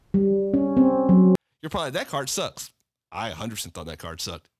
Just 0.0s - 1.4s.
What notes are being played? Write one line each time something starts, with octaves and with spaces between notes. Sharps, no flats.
G3
C#4
C4
F#3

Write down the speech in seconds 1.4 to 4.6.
You're probably that card sucks. I 100% thought that card sucked.